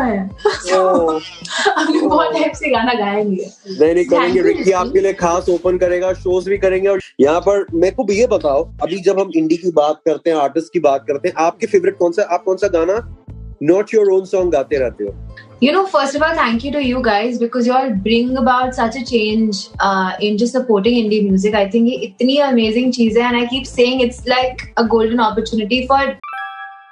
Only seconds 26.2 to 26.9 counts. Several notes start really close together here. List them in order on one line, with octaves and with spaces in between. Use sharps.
D6 E6 G5 G#6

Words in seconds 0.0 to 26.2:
हैं। Oh. हमने बहुत टाइम से गाना गाया नहीं है। नहीं नहीं करेंगे। रिक्की आपके लिए खास ओपन करेगा शोज़ भी करेंगे और यहाँ पर मेरे को भी ये बताओ अभी जब हम इंडी की बात करते हैं आर्टिस्ट की बात करते हैं आपके फेवरेट कौन सा आप कौन सा गाना नॉट योर ओन सॉन्ग गाते रहते हो? you know first of all thank you to you guys because you all bring about such a change uh, in just supporting indie music. I think itni amazing cheese and i keep saying it's like a golden opportunity for